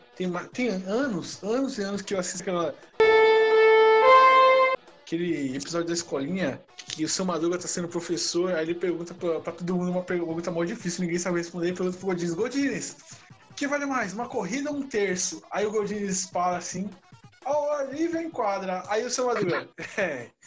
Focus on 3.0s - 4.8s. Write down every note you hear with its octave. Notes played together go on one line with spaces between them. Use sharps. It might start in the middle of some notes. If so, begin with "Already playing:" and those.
Already playing: A4
A4
C5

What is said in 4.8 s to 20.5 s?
aquele episódio da escolinha que o seu Madruga tá sendo professor, aí ele pergunta pra, pra todo mundo uma pergunta mó difícil, ninguém sabe responder, ele pergunta pro Godines, o que vale mais, uma corrida ou um terço? Aí o Godines fala assim, ao ar livre em quadra. Aí o seu Madruga, é,